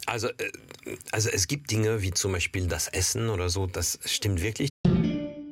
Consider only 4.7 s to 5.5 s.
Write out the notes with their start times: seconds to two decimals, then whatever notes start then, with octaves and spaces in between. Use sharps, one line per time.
4.84 E3
4.94 A3
5.03 D4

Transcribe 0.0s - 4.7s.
Ja, also, also es gibt Dinge wie zum Beispiel das Essen oder so, das das stimmt wirklich,